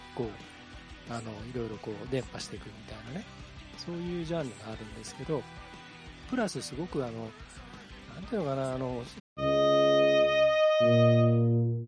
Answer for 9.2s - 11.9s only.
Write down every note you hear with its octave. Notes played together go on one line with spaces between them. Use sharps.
C#2 D#5
A#2